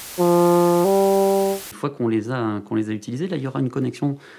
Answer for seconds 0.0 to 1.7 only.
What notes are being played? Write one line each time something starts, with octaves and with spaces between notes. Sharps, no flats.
F3
G3